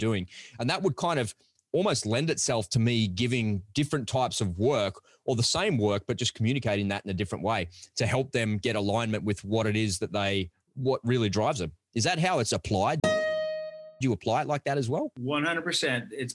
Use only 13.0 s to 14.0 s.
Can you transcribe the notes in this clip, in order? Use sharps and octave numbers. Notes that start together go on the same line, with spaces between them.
D#5